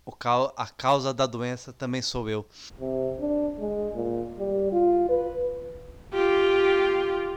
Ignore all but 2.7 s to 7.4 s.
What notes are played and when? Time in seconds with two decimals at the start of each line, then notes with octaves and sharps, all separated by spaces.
2.80 C3
3.20 D4
3.59 G#3
3.94 A#2
4.38 G3
4.72 F4
5.09 B4
6.14 F4 G4